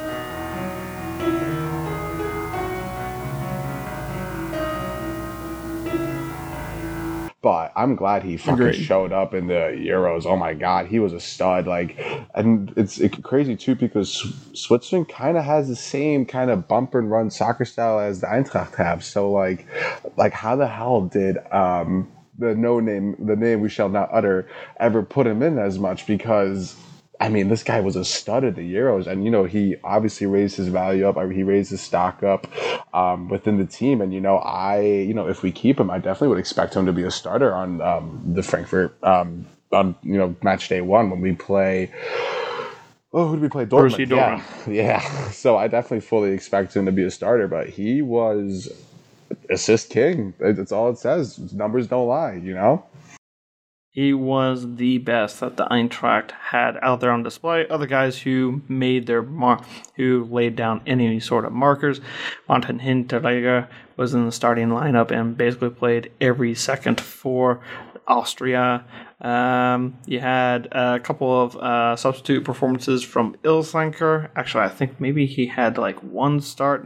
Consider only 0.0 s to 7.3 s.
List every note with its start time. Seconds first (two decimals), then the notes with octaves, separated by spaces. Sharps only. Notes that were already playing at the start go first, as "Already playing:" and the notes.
Already playing: E1 D#4
0.08 B2
0.30 E2
0.53 F#3
0.75 B2
0.98 E2
1.20 F#1 E4
1.42 D#3
1.64 E2
1.86 A1 G#4
2.09 E3
2.19 G#4
2.30 A2
2.53 B1 F#4
2.75 F#3
2.97 B2
3.19 C#2
3.41 F#3
3.64 C#3
3.86 A1
4.09 F#3
4.31 A2
4.53 B1 D#4
4.75 F#3
4.97 A2
5.19 B1
5.41 E3
5.63 A2
5.85 F#1 E4
6.08 C#3
6.29 E2
6.52 A1
6.74 E3
6.96 A2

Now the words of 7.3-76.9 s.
But I'm glad he fucking Agreed. showed up in the Euros. Oh my god, he was a stud. Like, and it's it, crazy too because Switzerland kind of has the same kind of bump and run soccer style as the Eintracht have. So like, like how the hell did um, the no name, the name we shall not utter, ever put him in as much? Because I mean, this guy was a stud at the Euros, and you know he obviously raised his value up. He raised his stock up um, within the team, and you know I, you know, if we keep him, I definitely would expect him to be a starter on um, the Frankfurt um, on you know match day one when we play. Oh, who did we play? Dortmund. Borussia Yeah, yeah. So I definitely fully expect him to be a starter, but he was assist king. That's all it says. Numbers don't lie, you know. He was the best that the Eintracht had out there on display. Other guys who made their mark, who laid down any sort of markers. Martin Hinteregger was in the starting lineup and basically played every second for Austria. Um, you had a couple of uh, substitute performances from Ilsanker. Actually, I think maybe he had like one start.